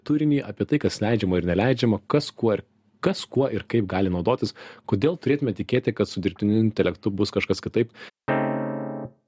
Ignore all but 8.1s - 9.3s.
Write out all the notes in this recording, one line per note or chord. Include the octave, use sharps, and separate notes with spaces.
C#3 A3 C4 C#4 D#4 G4